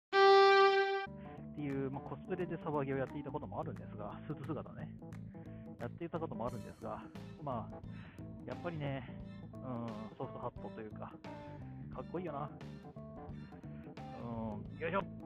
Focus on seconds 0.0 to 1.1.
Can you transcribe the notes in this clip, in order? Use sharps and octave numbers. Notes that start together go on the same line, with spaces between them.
G4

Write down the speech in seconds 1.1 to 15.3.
っていう、まあ、コスプレでサバゲーをやっていたこともあるんですが、スーツ姿ね、やっていたこともあるんですが、まあ、やっぱりね、うん、ソフトハットというか、かっこいいよな。うん、よいしょ。